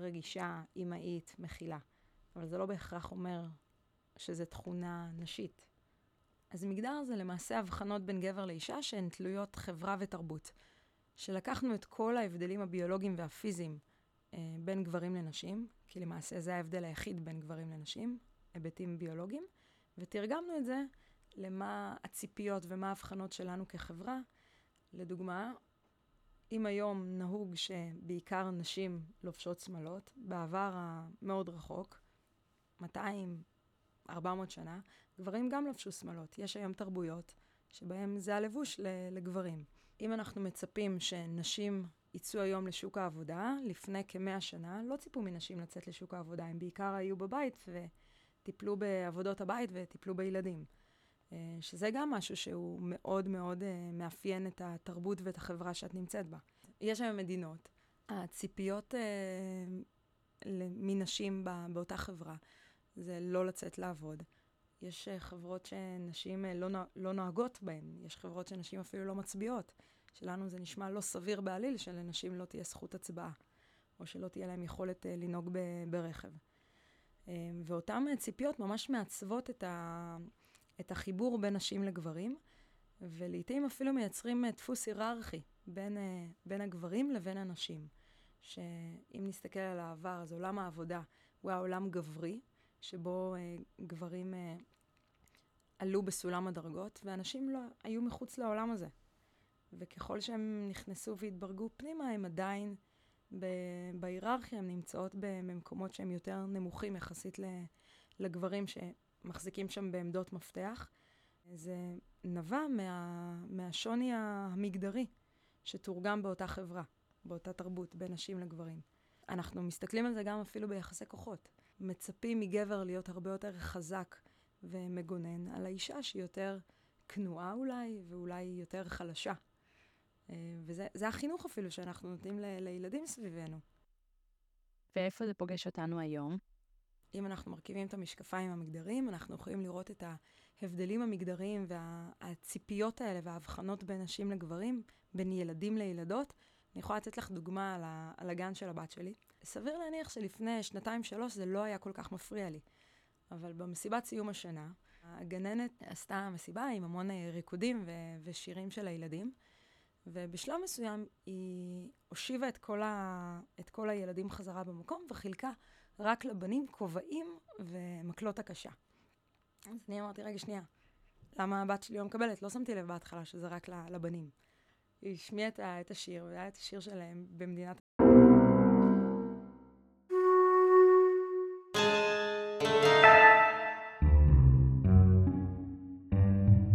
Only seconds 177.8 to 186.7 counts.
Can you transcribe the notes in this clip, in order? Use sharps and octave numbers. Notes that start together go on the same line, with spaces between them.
C2 B2 G3 C4
F#4
G#3 G#5 A5
D3 A3
D#4 F5
E5 A5
D2
C2
F#2
C#4
G2
G#2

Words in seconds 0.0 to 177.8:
רגישה, אימהית, מכילה. אבל זה לא בהכרח אומר שזו תכונה נשית. אז מגדר זה למעשה הבחנות בין גבר לאישה שהן תלויות חברה ותרבות. שלקחנו את כל ההבדלים הביולוגיים והפיזיים אה, בין גברים לנשים, כי למעשה זה ההבדל היחיד בין גברים לנשים, היבטים ביולוגיים, ותרגמנו את זה למה הציפיות ומה ההבחנות שלנו כחברה. לדוגמה, אם היום נהוג שבעיקר נשים לובשות שמלות, בעבר המאוד רחוק, 200, 400 שנה, גברים גם לבשו שמלות. יש היום תרבויות שבהם זה הלבוש לגברים. אם אנחנו מצפים שנשים יצאו היום לשוק העבודה, לפני כמאה שנה לא ציפו מנשים לצאת לשוק העבודה, הם בעיקר היו בבית וטיפלו בעבודות הבית וטיפלו בילדים. אה, שזה גם משהו שהוא מאוד מאוד אה, מאפיין את התרבות ואת החברה שאת נמצאת בה. יש היום מדינות, הציפיות אה, מנשים באותה חברה זה לא לצאת לעבוד. יש חברות שנשים לא, לא נוהגות בהן, יש חברות שנשים אפילו לא מצביעות. שלנו זה נשמע לא סביר בעליל שלנשים לא תהיה זכות הצבעה, או שלא תהיה להם יכולת לנהוג ברכב. ואותן ציפיות ממש מעצבות את, ה, את החיבור בין נשים לגברים, ולעיתים אפילו מייצרים דפוס היררכי בין, בין הגברים לבין הנשים. שאם נסתכל על העבר, אז עולם העבודה הוא היה עולם גברי, שבו אה, גברים אה, עלו בסולם הדרגות, ואנשים לא, היו מחוץ לעולם הזה. וככל שהם נכנסו והתברגו פנימה, הם עדיין בהיררכיה, הם נמצאות במקומות שהם יותר נמוכים יחסית לגברים שמחזיקים שם בעמדות מפתח. זה נבע מה, מהשוני המגדרי שתורגם באותה חברה. באותה תרבות, בין נשים לגברים. אנחנו מסתכלים על זה גם אפילו ביחסי כוחות. מצפים מגבר להיות הרבה יותר חזק ומגונן על האישה שהיא יותר כנועה אולי, ואולי יותר חלשה. אה, וזה החינוך אפילו שאנחנו נותנים ל, לילדים סביבנו. ואיפה זה פוגש אותנו היום? אם אנחנו מרכיבים את המשקפיים המגדריים, אנחנו יכולים לראות את ההבדלים המגדריים והציפיות האלה וההבחנות בין נשים לגברים, בין ילדים לילדות. אני יכולה לתת לך דוגמה על, על הגן של הבת שלי. סביר להניח שלפני שנתיים-שלוש זה לא היה כל כך מפריע לי. אבל במסיבת סיום השנה, הגננת עשתה מסיבה עם המון אה, ריקודים ו- ושירים של הילדים, ובשלב מסוים היא הושיבה את כל, ה- את כל הילדים חזרה במקום וחילקה רק לבנים כובעים ומקלות הקשה. אז אני אמרתי, רגע, שנייה, למה הבת שלי לא מקבלת? לא שמתי לב בהתחלה שזה רק לבנים. היא השמיעה את השיר, וזה היה את השיר שלהם במדינת